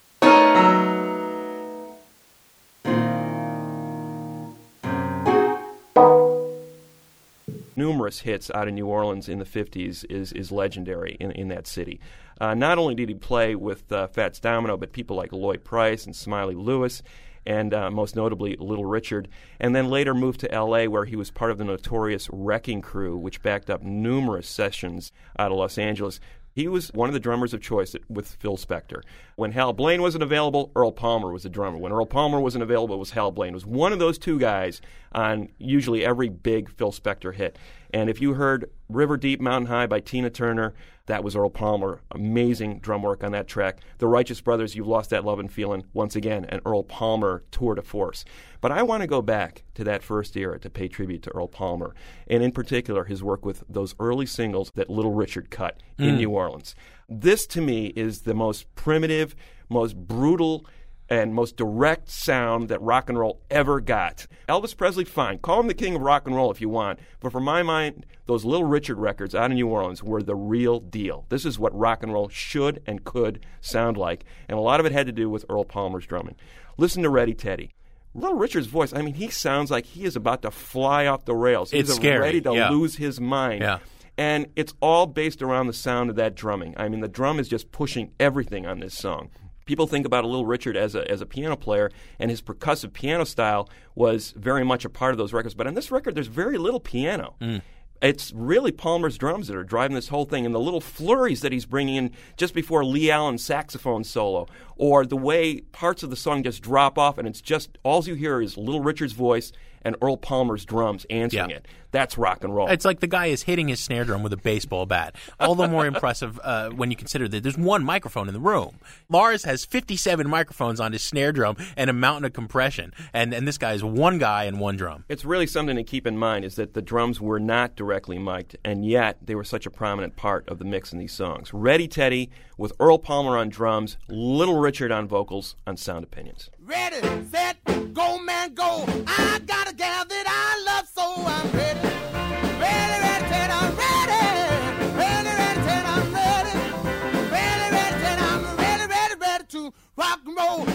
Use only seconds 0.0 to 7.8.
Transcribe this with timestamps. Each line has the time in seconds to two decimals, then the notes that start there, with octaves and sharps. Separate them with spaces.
0.22 A3 B3 D#4 A#4 C#5
0.55 F#3 A#5 E6
2.85 A#2 D#3 C4 E4 F4
4.83 F#2 C3
5.26 C4 D#4 F#4 G#4 G#5
5.96 D#3 B3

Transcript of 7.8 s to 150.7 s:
numerous hits out of New Orleans in the 50s is, is legendary in, in that city. Uh, not only did he play with uh, Fats Domino, but people like Lloyd Price and Smiley Lewis and uh, most notably Little Richard, and then later moved to L.A., where he was part of the notorious Wrecking Crew, which backed up numerous sessions out of Los Angeles. He was one of the drummers of choice with Phil Spector. When Hal Blaine wasn't available, Earl Palmer was the drummer. When Earl Palmer wasn't available, it was Hal Blaine. It was one of those two guys on usually every big Phil Spector hit. And if you heard River Deep, Mountain High by Tina Turner. That was Earl Palmer. Amazing drum work on that track. The Righteous Brothers, You've Lost That Love and Feeling, once again, an Earl Palmer tour de force. But I want to go back to that first era to pay tribute to Earl Palmer, and in particular, his work with those early singles that Little Richard cut in Mm. New Orleans. This, to me, is the most primitive, most brutal, and most direct sound that rock and roll ever got. Elvis Presley, fine. Call him the king of rock and roll if you want. But for my mind, those Little Richard records out in New Orleans were the real deal. This is what rock and roll should and could sound like. And a lot of it had to do with Earl Palmer's drumming. Listen to Ready Teddy. Little Richard's voice, I mean, he sounds like he is about to fly off the rails. He's It's scary, ready to yeah. lose his mind. Yeah. And it's all based around the sound of that drumming. I mean, the drum is just pushing everything on this song. People think about a Little Richard as a, as a piano player, and his percussive piano style was very much a part of those records. But on this record, there's very little piano. Mm. It's really Palmer's drums that are driving this whole thing, and the little flurries that he's bringing in just before Lee Allen's saxophone solo, or the way parts of the song just drop off, and it's just all you hear is Little Richard's voice and Earl Palmer's drums answering Yeah. it. That's rock and roll. It's like the guy is hitting his snare drum with a baseball bat. All the more impressive uh, when you consider that there's one microphone in the room. Lars has 57 microphones on his snare drum and a mountain of compression, and and this guy is one guy and one drum. It's really something to keep in mind is that the drums were not directly mic'd, and yet they were such a prominent part of the mix in these songs. Ready Teddy with Earl Palmer on drums, Little Richard on vocals on Sound Opinions. Ready, set, go, man, go. I got a gal that I love, so I'm ready. Ready, ready, Ted, I'm ready. Ready, ready, Ted, I'm ready. Ready, ready, Ted, I'm ready, ready, ready to rock and roll.